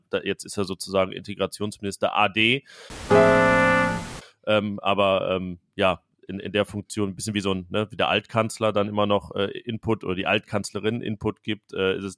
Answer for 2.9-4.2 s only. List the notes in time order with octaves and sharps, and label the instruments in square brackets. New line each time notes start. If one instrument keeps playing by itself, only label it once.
[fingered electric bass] A2 F3 A#3 [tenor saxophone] C4 [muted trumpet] D4 [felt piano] G#4 E5